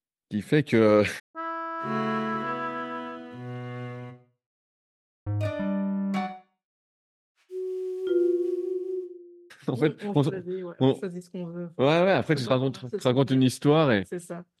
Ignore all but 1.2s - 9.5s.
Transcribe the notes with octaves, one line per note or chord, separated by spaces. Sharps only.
E4
C#3 A3 F#4
B3
B2
G#2
D4 D5 D#5
G3
F#3 D5 F#5
F#4
F4 B4